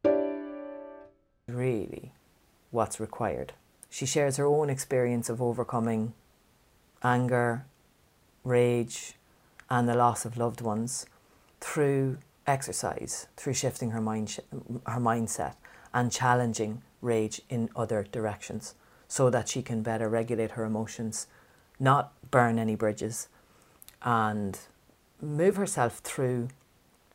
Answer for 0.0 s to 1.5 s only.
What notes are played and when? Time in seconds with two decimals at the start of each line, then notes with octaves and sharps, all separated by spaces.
0.04 D4 E4 G4 C#5 D5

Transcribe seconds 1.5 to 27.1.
really what's required. She shares her own experience of overcoming anger, rage, and the loss of loved ones through exercise, through shifting her mind her mindset and challenging rage in other directions so that she can better regulate her emotions, not burn any bridges, and move herself through